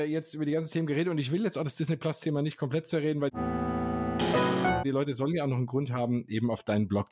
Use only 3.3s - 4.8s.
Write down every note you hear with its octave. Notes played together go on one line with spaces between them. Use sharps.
D#2 A2 E3 B3
F3 G#4
C3 F#3 B4 D#5
D2 A#2 F3 F#5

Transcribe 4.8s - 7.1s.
die Leute sollen ja auch noch einen Grund haben, eben auf deinen Blog